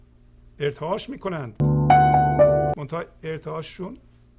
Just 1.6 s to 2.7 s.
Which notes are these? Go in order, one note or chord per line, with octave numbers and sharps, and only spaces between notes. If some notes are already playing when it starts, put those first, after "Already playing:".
Already playing: D2 D3 B3
F#5
F#5
D5